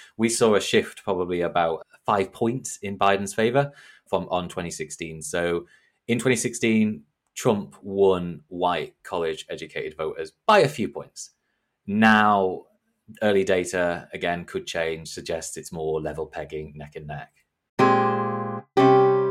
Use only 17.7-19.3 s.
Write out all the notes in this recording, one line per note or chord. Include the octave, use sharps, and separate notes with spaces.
A#2 G#3 C4 G4
C3 G3 C#4 G4